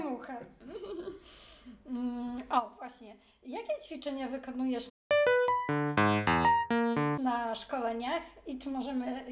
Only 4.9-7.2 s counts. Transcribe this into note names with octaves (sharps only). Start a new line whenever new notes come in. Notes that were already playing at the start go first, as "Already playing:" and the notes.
D5
B4
B5
D3
G#2
E2
A#5
A#3
D3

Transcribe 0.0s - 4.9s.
muchę. Mm, O, właśnie. Jakie ćwiczenia wykonujesz